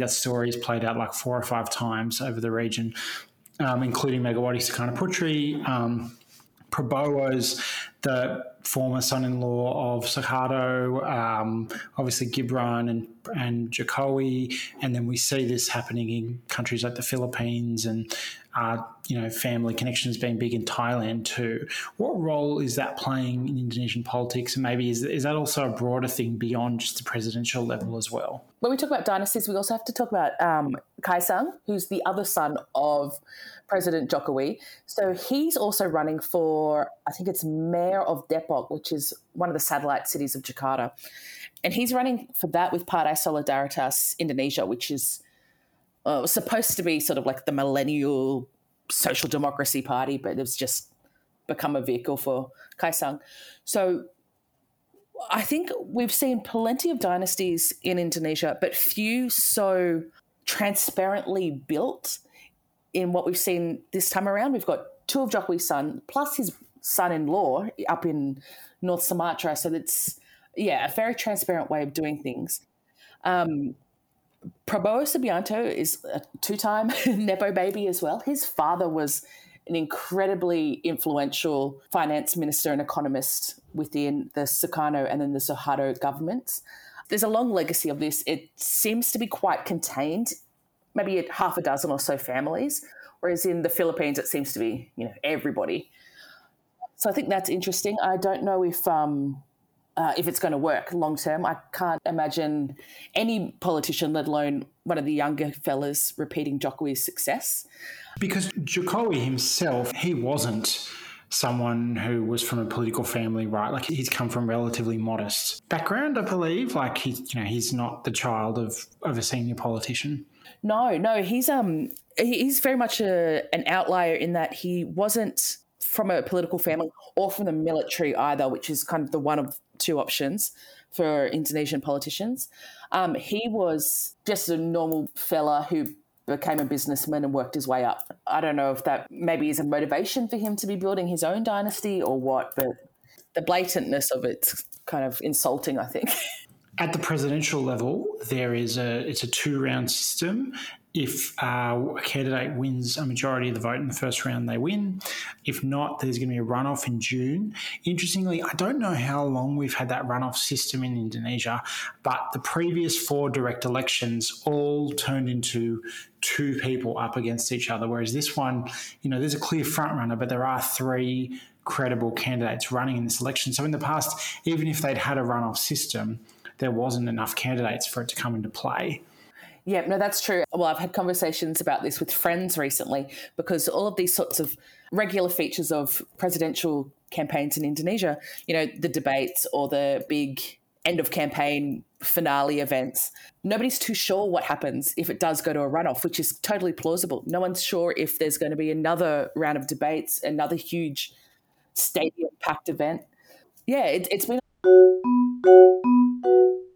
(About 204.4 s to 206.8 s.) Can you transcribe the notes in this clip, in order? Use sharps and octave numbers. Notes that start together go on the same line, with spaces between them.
F#4 C#5 F#5
B3
F#4 C#5 F#5
B3
F#4 B4 F#5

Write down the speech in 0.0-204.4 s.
that story is played out like four or five times over the region, um, including Megawati Sukarnoputri. Um, Prabowo's the former son-in-law of Suharto, um, obviously Gibran and and Jokowi, and then we see this happening in countries like the Philippines and uh, you know family connections being big in Thailand too. What role is that playing in Indonesian politics, and maybe is is that also a broader thing beyond just the presidential level as well? When we talk about dynasties, we also have to talk about um, Kaesang, who's the other son of President Jokowi. So he's also running for, I think it's mayor of Depok, which is one of the satellite cities of Jakarta. And he's running for that with Partai Solidaritas Indonesia, which is uh, it was supposed to be sort of like the millennial social democracy party, but it's just become a vehicle for Kaesang. So I think we've seen plenty of dynasties in Indonesia, but few so transparently built in what we've seen this time around. We've got two of Jokowi's son, plus his son-in-law up in North Sumatra. So it's yeah, a very transparent way of doing things. Um, Prabowo Subianto is a two-time nepo baby as well. His father was an incredibly influential finance minister and economist within the Sukarno and then the Suharto governments. There's a long legacy of this. It seems to be quite contained, maybe at half a dozen or so families, whereas in the Philippines it seems to be, you know, everybody. So I think that's interesting. I don't know if um, uh, if it's going to work long term. I can't imagine any politician, let alone one of the younger fellas, repeating Jokowi's success. Because Jokowi himself, he wasn't someone who was from a political family, right? Like he's come from relatively modest background, I believe. Like he's, you know, he's not the child of, of a senior politician. No, no, he's um he's very much a, an outlier in that he wasn't from a political family or from the military either, which is kind of the one of two options for Indonesian politicians. Um, he was just a normal fella who became a businessman and worked his way up. I don't know if that maybe is a motivation for him to be building his own dynasty or what, but the blatantness of it's kind of insulting, I think. At the presidential level, there is a it's a two round system, if uh, a candidate wins a majority of the vote in the first round, they win. If not, there's going to be a runoff in June. Interestingly, I don't know how long we've had that runoff system in Indonesia, but the previous four direct elections all turned into two people up against each other, whereas this one, you know, there's a clear front runner, but there are three credible candidates running in this election. So in the past, even if they'd had a runoff system, there wasn't enough candidates for it to come into play. Yeah, no, that's true. Well, I've had conversations about this with friends recently because all of these sorts of regular features of presidential campaigns in Indonesia, you know, the debates or the big end of campaign finale events, nobody's too sure what happens if it does go to a runoff, which is totally plausible. No one's sure if there's going to be another round of debates, another huge stadium packed event. Yeah, it, it's been